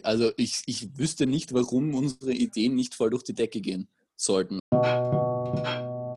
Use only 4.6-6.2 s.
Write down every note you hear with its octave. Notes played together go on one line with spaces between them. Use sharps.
B2
B2
B2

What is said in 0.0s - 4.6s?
Also ich, ich wüsste nicht, warum unsere Ideen nicht voll durch die Decke gehen sollten,